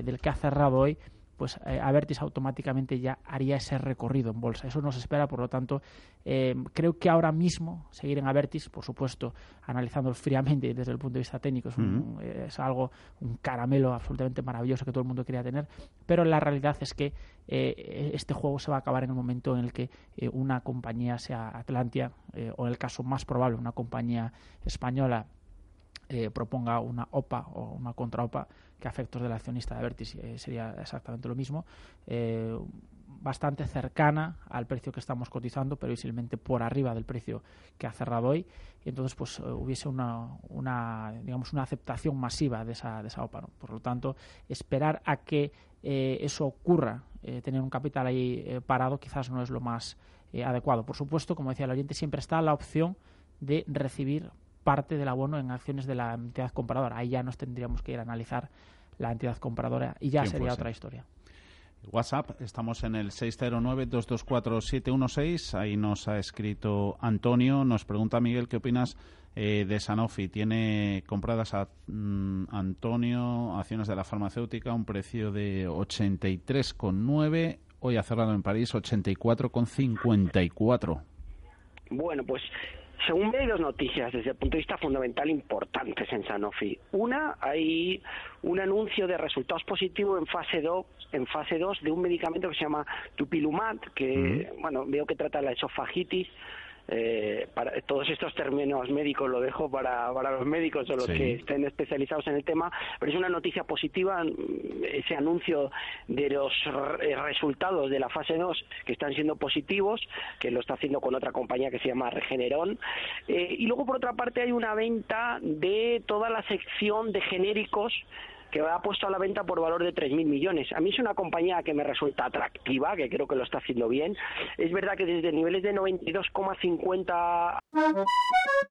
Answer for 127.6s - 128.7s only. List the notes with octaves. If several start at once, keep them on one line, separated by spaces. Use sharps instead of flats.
D#4
G3
B5
F#5
C#5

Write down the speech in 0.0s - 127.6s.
del que ha cerrado hoy, pues eh, Avertis automáticamente ya haría ese recorrido en bolsa. Eso nos espera, por lo tanto, eh, creo que ahora mismo seguir en Avertis, por supuesto, analizándolo fríamente desde el punto de vista técnico, es, es, algo, un caramelo absolutamente maravilloso que todo el mundo quería tener, pero la realidad es que eh, este juego se va a acabar en el momento en el que una compañía sea Atlantia, o en el caso más probable, una compañía española eh, proponga una OPA o una contra-OPA, que a efectos del accionista de Vertis eh, sería exactamente lo mismo, eh, bastante cercana al precio que estamos cotizando, pero visiblemente por arriba del precio que ha cerrado hoy, y entonces pues hubiese una, una, digamos, una aceptación masiva de esa, de esa OPA. Por lo tanto, esperar a que eso ocurra, tener un capital ahí parado, quizás no es lo más adecuado. Por supuesto, como decía el oyente, siempre está la opción de recibir parte del abono en acciones de la entidad compradora. Ahí ya nos tendríamos que ir a analizar la entidad compradora y ya sería otra historia. WhatsApp, estamos en el 609-224-716. Ahí nos ha escrito Antonio. Nos pregunta Miguel qué opinas eh, de Sanofi. Tiene compradas a mm, Antonio acciones de la farmacéutica a un precio de 83,9. Hoy ha cerrado en París 84,54. Bueno, pues según hay dos noticias desde el punto de vista fundamental importantes en Sanofi. Una, hay un anuncio de resultados positivos en fase 2 en fase 2 de un medicamento que se llama Tupilumab, que bueno, veo que trata la esofagitis eh, para todos estos términos médicos lo dejo para, para los médicos o los que estén especializados en el tema, pero es una noticia positiva mm, ese anuncio de los resultados de la fase 2 que están siendo positivos, que lo está haciendo con otra compañía que se llama Regeneron. Eh, y luego, por otra parte, hay una venta de toda la sección de genéricos que ha puesto a la venta por valor de 3.000 millones. A mí es una compañía que me resulta atractiva, que creo que lo está haciendo bien. Es verdad que desde niveles de 92,50